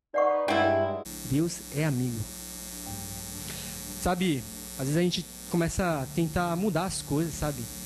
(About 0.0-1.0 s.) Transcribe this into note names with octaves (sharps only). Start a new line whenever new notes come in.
D#4 B4 D5 D#5 F#5 C#6
G2 G3 G#3 E4 F#5